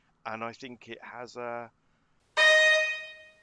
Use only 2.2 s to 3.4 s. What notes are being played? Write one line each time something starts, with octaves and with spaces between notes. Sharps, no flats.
D#5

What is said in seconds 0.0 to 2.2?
and I think it has a